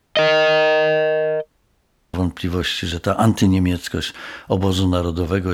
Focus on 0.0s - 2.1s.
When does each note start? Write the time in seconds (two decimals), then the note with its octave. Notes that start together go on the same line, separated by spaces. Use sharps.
0.17 A#4 D#5